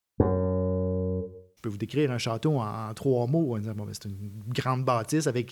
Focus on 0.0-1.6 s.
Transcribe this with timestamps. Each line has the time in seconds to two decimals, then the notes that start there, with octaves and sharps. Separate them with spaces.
0.20 F#2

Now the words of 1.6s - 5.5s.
peux vous décrire un château en, trois mots. bon, ben, c'est une grande bâtisse avec,